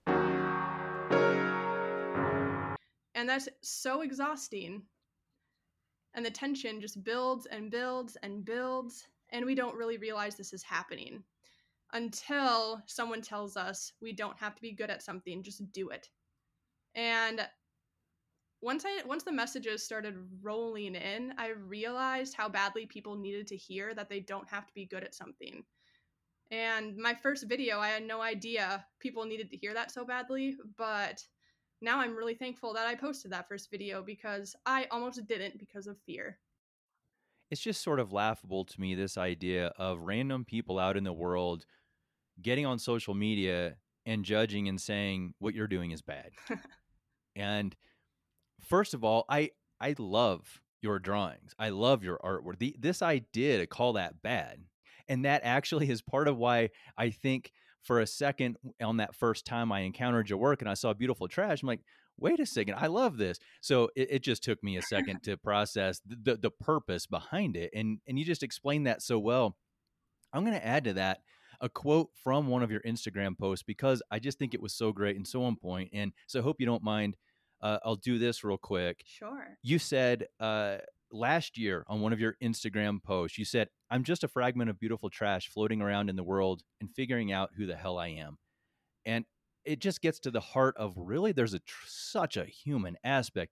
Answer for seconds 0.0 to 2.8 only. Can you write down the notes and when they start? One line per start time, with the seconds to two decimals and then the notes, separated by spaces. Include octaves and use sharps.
0.06 D#2 D#3 F#3 C#4 F#4
1.10 C#3 F#3 D#4 A#4 C#5
2.14 G#1 F#2 C#3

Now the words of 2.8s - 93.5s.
And that's so exhausting. And the tension just builds and builds and builds. And we don't really realize this is happening until someone tells us we don't have to be good at something, just do it. And once I once the messages started rolling in, I realized how badly people needed to hear that they don't have to be good at something. And my first video, I had no idea people needed to hear that so badly, but now I'm really thankful that I posted that first video because I almost didn't because of fear. It's just sort of laughable to me this idea of random people out in the world getting on social media and judging and saying what you're doing is bad. and first of all, I I love your drawings. I love your artwork. The, this idea to call that bad, and that actually is part of why I think for a second on that first time I encountered your work and I saw beautiful trash, I'm like, wait a second, I love this. So it, it just took me a second to process the, the, the purpose behind it, and and you just explained that so well. I'm going to add to that a quote from one of your Instagram posts because I just think it was so great and so on point. And so I hope you don't mind uh, I'll do this real quick. Sure. You said uh, last year on one of your Instagram posts, you said, I'm just a fragment of beautiful trash floating around in the world and figuring out who the hell I am. And it just gets to the heart of really there's a tr- such a human aspect